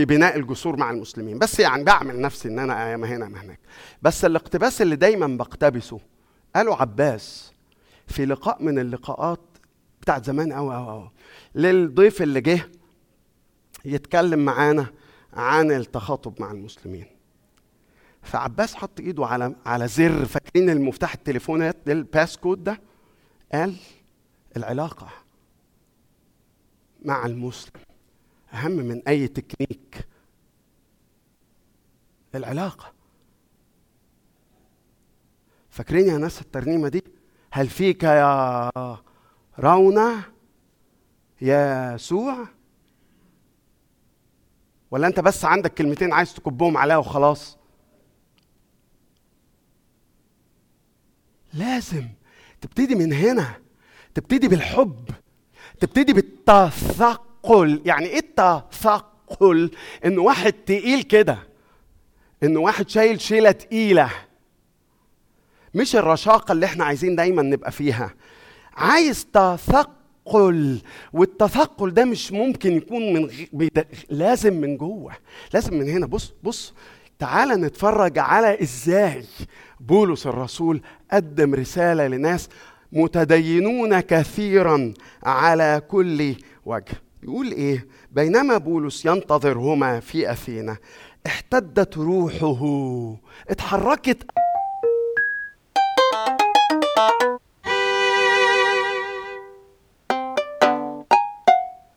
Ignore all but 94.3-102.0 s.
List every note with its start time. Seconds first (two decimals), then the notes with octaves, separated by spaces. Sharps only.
94.37 F5
94.55 G5
94.83 A#4
95.17 G#6
95.76 G5
95.97 C5
96.12 A3
96.26 C4
96.39 G#4
96.55 G#5
96.70 D#4
96.82 D5
96.97 A3
97.08 A#4
97.20 B3
97.65 G4 B4
100.10 C4
100.37 D5
100.62 D3 B3 D4
101.11 G#5 A#5
101.48 F5 F#5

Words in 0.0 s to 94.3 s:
بناء الجسور مع المسلمين. بس يعني بعمل نفسي إن أنا ياما هنا ياما هناك. بس الاقتباس اللي دايما بقتبسه قاله عباس في لقاء من اللقاءات بتاعت زمان قوي قوي قوي للضيف اللي جه يتكلم معانا عن التخاطب مع المسلمين. فعباس حط إيده على على زر فاكرين المفتاح التليفونات الباسكود ده؟ قال العلاقة مع المسلم أهم من أي تكنيك. العلاقة. فاكرين يا ناس الترنيمة دي؟ هل فيك يا رونا يا يسوع ولا أنت بس عندك كلمتين عايز تكبهم عليها وخلاص؟ لازم. تبتدي من هنا تبتدي بالحب تبتدي بالتثقل. يعني إيه التثقل؟ إن واحد تقيل كده إن واحد شايل شيلة تقيلة. مش الرشاقة اللي إحنا عايزين دايما نبقى فيها. عايز تثقل والتثقل ده مش ممكن يكون من غ... بيد... لازم من جوه لازم من هنا. بص بص تعال نتفرج على إزاي بولس الرسول قدم رسالة لناس متدينون كثيرا على كل وجه. يقول إيه؟ بينما بولس ينتظرهما في أثينا احتدت روحه اتحركت